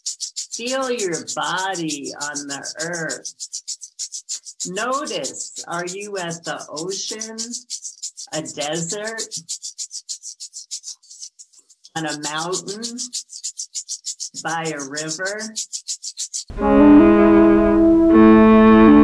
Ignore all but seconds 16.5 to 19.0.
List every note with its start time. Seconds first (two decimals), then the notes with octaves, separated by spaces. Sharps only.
16.61 G#3 C#4
16.80 D4
16.99 E4
17.18 E4
18.12 A3
18.88 D4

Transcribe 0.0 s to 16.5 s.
Feel your body on the earth. Notice are you at the ocean, a desert, on a mountain, by a river?